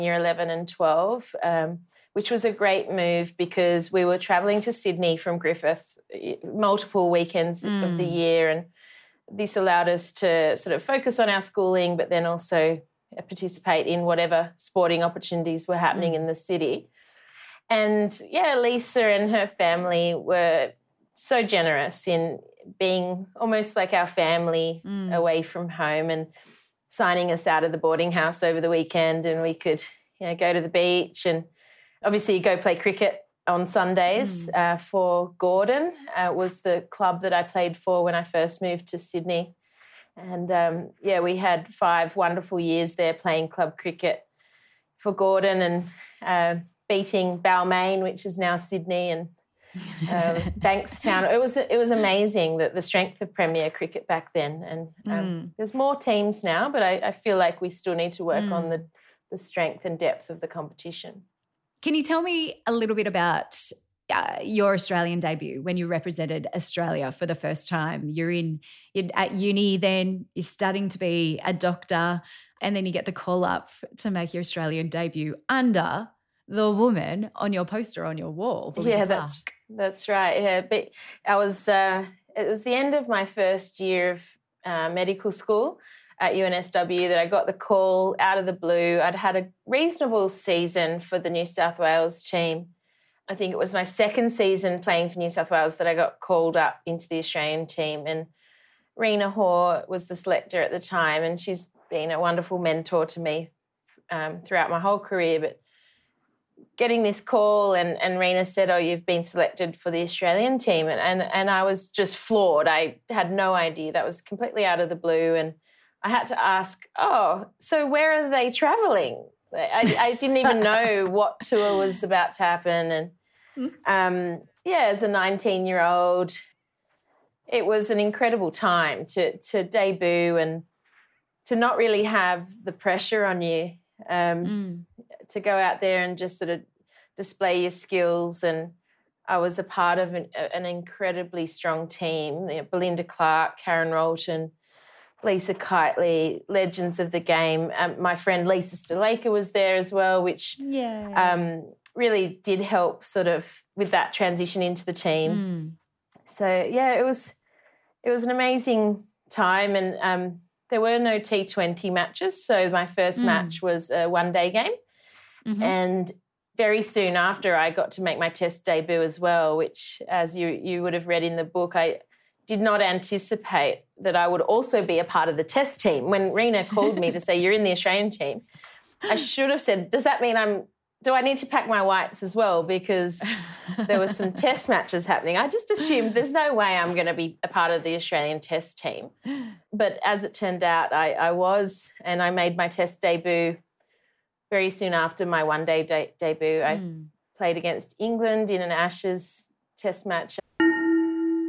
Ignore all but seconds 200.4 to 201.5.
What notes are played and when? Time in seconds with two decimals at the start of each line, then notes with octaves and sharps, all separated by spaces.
200.60 E4